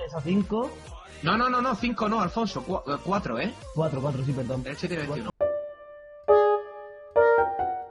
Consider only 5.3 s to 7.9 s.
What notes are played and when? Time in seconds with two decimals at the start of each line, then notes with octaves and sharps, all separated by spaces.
5.41 D5
6.28 G#4 D5
7.16 A#4 D5
7.38 G5
7.59 F#5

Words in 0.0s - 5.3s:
A 5, No, no, no, no, 5 no, Alfonso. 4, ¿eh? 4, 4, sí, perdón. Elche tiene 21.